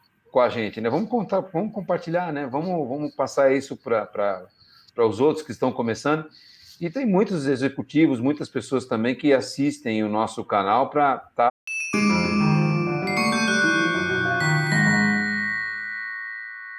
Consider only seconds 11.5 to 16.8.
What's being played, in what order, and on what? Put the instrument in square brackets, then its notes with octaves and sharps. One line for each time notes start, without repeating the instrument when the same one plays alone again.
[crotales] E7
D#7
[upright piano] G#3 [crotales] D6 D7
[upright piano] F2
G#3
D#3
F3
F3
D3
G3
[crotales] C7
[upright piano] A3 [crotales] C#6 C#7
[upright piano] A3 [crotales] G6
[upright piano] G3 [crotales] F#6
[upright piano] E3
F3
F#2
B2
F4
[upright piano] D#3 [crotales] B6
[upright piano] D#3
[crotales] B6
[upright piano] G#2 [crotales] A#6
[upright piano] G#2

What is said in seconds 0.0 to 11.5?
com a gente, né? Vamos contar, vamos compartilhar, né? Vamos, vamos passar isso para os outros que estão começando. E tem muitos executivos, muitas pessoas também que assistem o nosso canal para estar tá